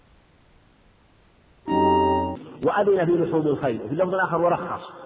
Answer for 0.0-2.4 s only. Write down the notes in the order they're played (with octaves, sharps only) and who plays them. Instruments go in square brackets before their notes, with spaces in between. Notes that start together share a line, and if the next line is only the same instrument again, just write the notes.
[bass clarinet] F2 [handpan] F#3 C#4 D#4 [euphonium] G4 [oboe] A#5